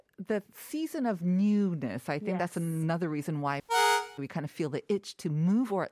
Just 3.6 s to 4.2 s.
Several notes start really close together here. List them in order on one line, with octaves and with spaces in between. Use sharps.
A#4 F#5 G#4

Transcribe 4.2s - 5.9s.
we kind of feel the itch to move or at